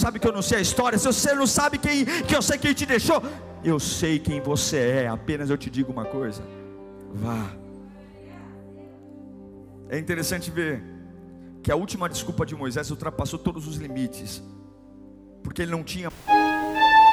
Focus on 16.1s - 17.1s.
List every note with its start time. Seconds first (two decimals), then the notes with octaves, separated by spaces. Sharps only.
16.28 D#4 G#4 G#5
16.78 A5